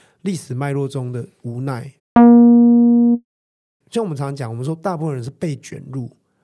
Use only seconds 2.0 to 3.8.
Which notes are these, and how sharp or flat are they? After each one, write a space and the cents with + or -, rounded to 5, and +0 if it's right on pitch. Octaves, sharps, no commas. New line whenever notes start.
A#3 +30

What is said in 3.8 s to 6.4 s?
像我们常常讲，我们说大部分人是被卷入